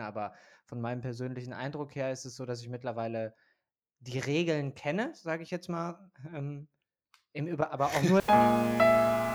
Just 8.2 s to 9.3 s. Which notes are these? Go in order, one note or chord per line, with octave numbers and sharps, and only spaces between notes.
A#2 G#3 G#5
E5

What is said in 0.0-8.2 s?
aber von meinem persönlichen Eindruck her ist es so, dass ich mittlerweile die Regeln kenne, sage ich jetzt mal. Ähm, im Über aber auch nur